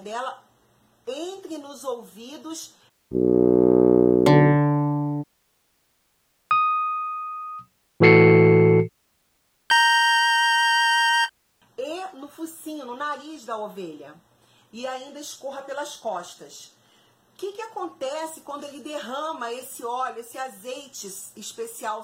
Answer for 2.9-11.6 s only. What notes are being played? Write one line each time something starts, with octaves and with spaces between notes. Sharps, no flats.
B1
D3
D#6
A2 E3 F#4 A4 C7 C#7
A#5 G6